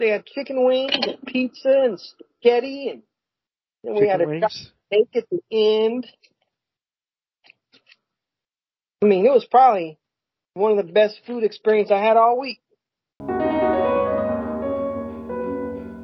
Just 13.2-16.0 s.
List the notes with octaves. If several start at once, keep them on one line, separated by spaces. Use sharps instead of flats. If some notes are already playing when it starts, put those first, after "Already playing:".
Already playing: C#2
D#2 F#4
D#4
D#2
D#4
D#2 F#4
C#5
D#2
B4
G#2 C#5
D#5
G#2
D#5
D#2
D#2
F#2 C#5
F#2
D#2
D#2
F#3 B4
F#2
D#2